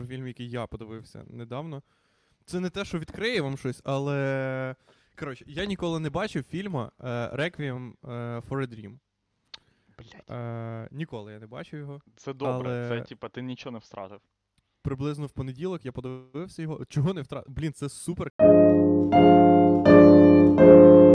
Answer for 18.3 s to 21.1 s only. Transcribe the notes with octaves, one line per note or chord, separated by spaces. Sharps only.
G2 F3 G#3 D#5
G2 F3 G#3 F5
G2 F3 G#3 D5
G2 F3 G#3 C5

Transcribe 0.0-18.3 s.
про фільм, який я подивився недавно. Це не те, що відкриє вам щось, але. Коротше, я ніколи не бачив фільму е, Requiem е, for a Dream. Блять. Е, ніколи я не бачив його. Це добре, але- це типа ти нічого не втратив. Приблизно в понеділок я подивився його. Чого не втратив? Блін, це супер